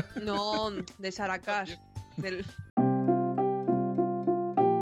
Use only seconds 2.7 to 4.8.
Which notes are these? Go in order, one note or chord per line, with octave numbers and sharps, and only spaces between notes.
C3 G3 G4
F4
G4
C3 G3 F4
F4
F4
A#2 F3 G4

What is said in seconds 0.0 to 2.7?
No, de Saracash. Del...